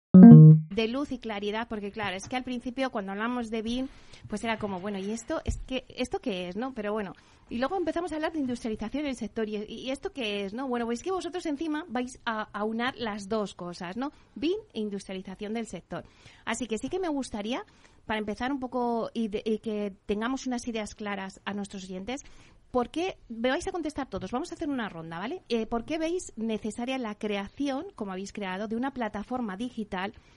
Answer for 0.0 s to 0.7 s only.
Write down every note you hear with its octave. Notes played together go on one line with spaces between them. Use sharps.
F#3
A#3
D#3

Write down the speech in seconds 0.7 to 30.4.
de luz y claridad, porque claro, es que al principio cuando hablamos de BIM, pues era como, bueno, ¿y esto es que esto qué es, no? Pero bueno, y luego empezamos a hablar de industrialización en el sector. ¿Y, y esto qué es, no? Bueno, pues que vosotros encima vais a aunar las dos cosas, ¿no? BIM e industrialización del sector. Así que sí que me gustaría, para empezar un poco y, de, y que tengamos unas ideas claras a nuestros oyentes, ¿Por qué, me vais a contestar todos, vamos a hacer una ronda, ¿vale? Eh, ¿Por qué veis necesaria la creación, como habéis creado, de una plataforma digital